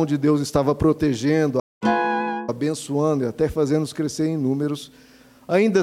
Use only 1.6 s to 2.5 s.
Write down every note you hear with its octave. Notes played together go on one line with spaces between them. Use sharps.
A3 F4 B4 G#5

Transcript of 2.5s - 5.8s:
abençoando e até fazendo-os crescer em números, ainda